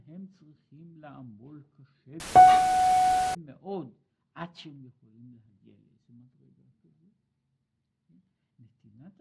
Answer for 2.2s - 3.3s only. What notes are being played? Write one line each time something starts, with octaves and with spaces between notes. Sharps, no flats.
F#5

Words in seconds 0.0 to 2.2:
הם צריכים לעמול קשה